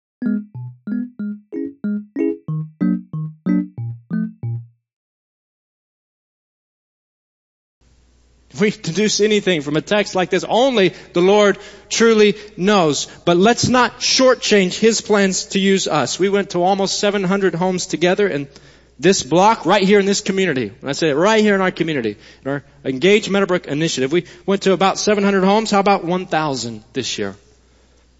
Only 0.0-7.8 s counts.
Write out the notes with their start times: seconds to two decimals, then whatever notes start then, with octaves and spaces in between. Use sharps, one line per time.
0.22 G#3 B3
0.55 B2
0.87 G#3 B3
1.19 G#3
1.53 C#4 E4 G#4
1.84 G#3
2.16 C#4 E4 G#4
2.48 D#3
2.81 F#3 A#3 D4
3.13 D#3
3.46 F#3 A#3 D4
3.78 A#2
4.11 F3 A3
4.43 A#2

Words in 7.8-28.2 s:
We deduce anything from a text like this, only the Lord truly knows. But let's not shortchange His plans to use us. We went to almost 700 homes together in this block right here in this community. When I say it right here in our community, in our Engage Meadowbrook initiative, we went to about 700 homes. How about 1,000 this year?